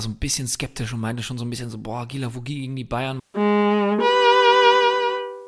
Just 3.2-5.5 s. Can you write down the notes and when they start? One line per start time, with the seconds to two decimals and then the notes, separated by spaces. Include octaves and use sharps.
3.36 G#3
4.02 G4 B4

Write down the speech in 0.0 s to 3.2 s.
so ein bisschen skeptisch und meinte schon so ein bisschen so, boah, Gila Vogie gegen die Bayern,